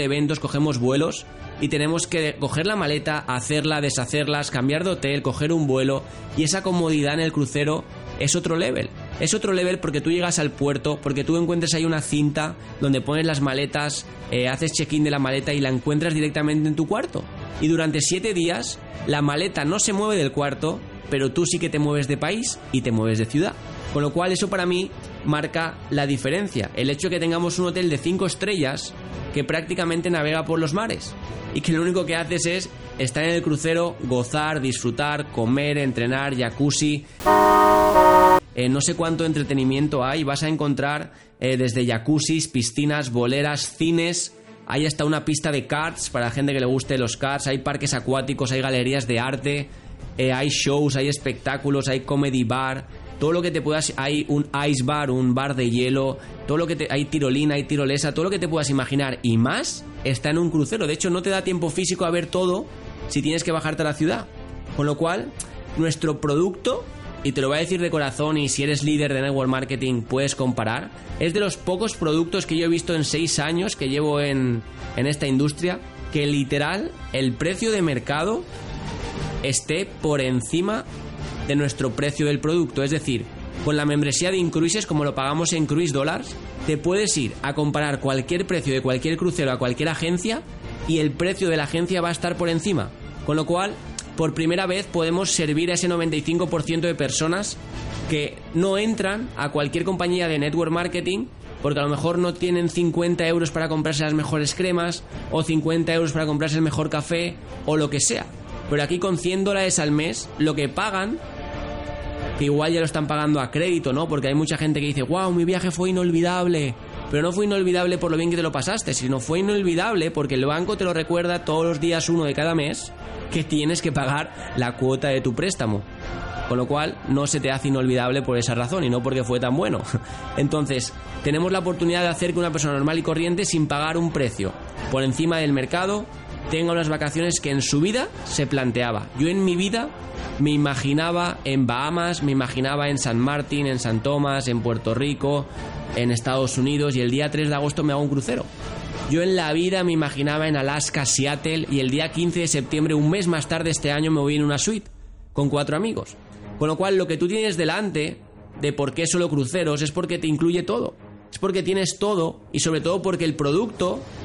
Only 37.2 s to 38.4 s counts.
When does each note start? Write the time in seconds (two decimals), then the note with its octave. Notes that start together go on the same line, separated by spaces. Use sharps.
37.26 G#3 D#4 F#4 D#5
37.93 F#3 D#4 F#4 D#5